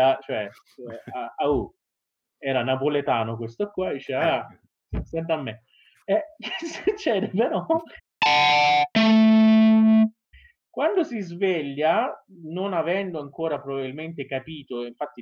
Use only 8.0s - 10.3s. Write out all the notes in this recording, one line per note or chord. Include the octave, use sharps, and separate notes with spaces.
F#5 A5
A3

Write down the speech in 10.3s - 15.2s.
Quando si sveglia, non avendo ancora probabilmente capito, infatti